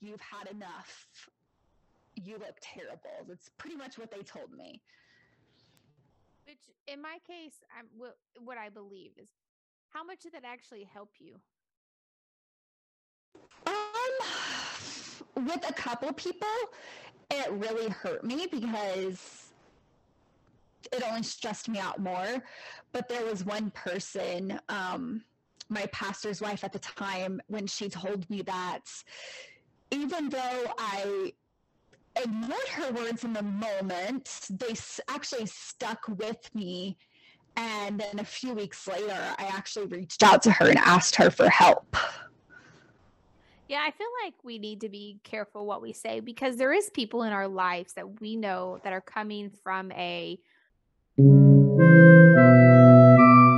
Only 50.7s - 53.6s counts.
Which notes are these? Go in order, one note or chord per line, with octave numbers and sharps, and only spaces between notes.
C#3 G3
E3 C5
B2 E5
B2 D6